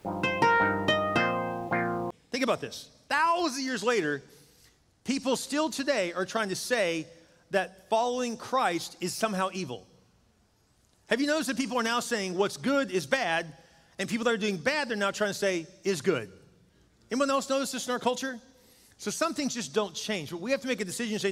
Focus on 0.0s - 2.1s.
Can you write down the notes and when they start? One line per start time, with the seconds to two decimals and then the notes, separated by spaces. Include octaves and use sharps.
0.05 G2 F3 D#4
0.23 C5
0.42 A#4
0.60 G2 F3 D#4
0.88 D#5
1.15 A#2 F3 C4 F4 C5
1.71 A#2 F3 C4 F4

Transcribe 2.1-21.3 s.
Think about this. Thousands of years later, people still today are trying to say that following Christ is somehow evil. Have you noticed that people are now saying what's good is bad, and people that are doing bad, they're now trying to say is good? Anyone else notice this in our culture? So some things just don't change, but we have to make a decision and say,